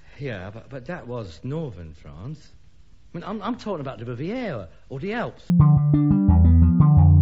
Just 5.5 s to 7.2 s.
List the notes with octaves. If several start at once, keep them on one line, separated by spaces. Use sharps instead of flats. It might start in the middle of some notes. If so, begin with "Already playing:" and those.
Already playing: F3
D3
D3
D4
G3
E2
B3
F3
D3
F2